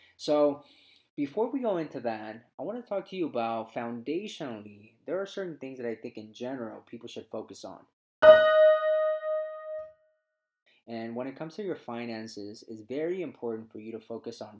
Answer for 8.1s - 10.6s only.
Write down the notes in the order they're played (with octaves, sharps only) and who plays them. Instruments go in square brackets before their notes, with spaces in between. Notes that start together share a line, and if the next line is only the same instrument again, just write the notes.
[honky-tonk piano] D#5 F#6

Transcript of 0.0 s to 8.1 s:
So, before we go into that, I want to talk to you about foundationally, there are certain things that I think in general people should focus on.